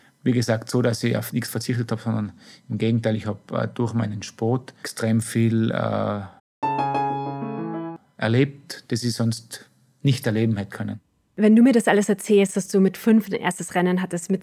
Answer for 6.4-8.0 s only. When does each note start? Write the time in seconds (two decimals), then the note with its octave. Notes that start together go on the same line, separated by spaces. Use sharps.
6.63 C#3 A5
6.78 C#3 G#5
6.94 C#3 G#5
7.10 C#3
7.26 C#3
7.41 A3
7.57 E3
7.74 E4